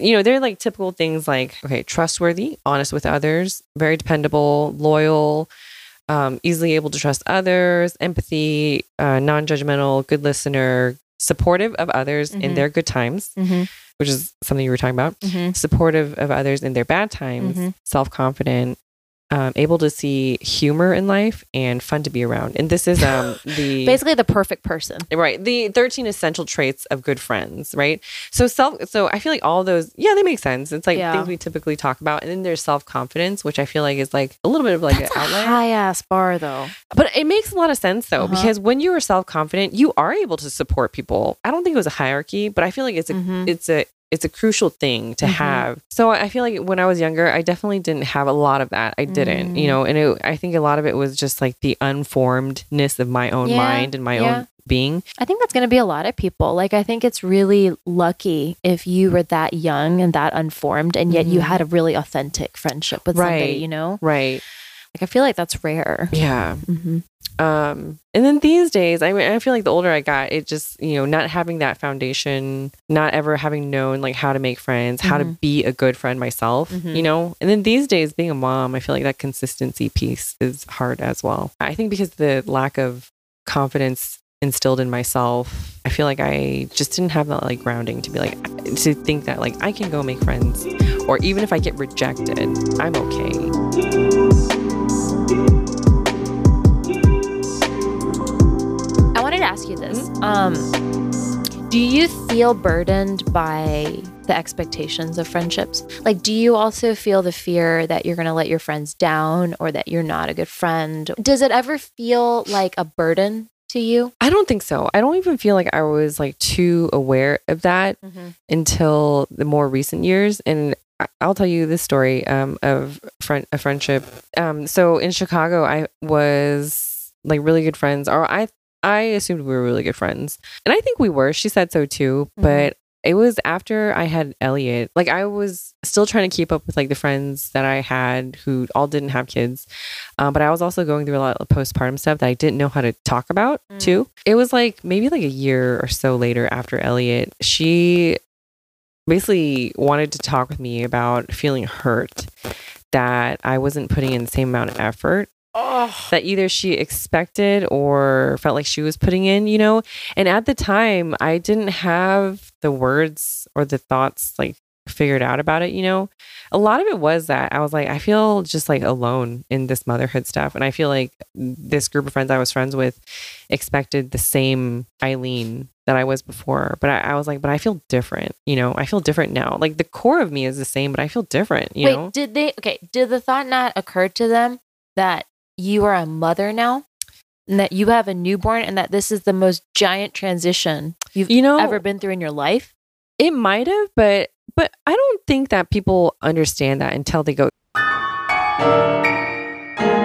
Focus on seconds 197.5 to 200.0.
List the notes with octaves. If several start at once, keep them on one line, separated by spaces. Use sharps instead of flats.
D#6 F#6 A6
C#6
F#5 G#5 D6 C#7
D#1 D4 A#4 E5
A#6 C#7 D7
G#3 A#3 F4 D#5 G#5